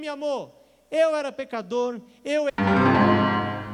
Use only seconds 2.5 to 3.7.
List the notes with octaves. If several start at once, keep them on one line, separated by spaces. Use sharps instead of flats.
G2
G3
C3
F2
G#2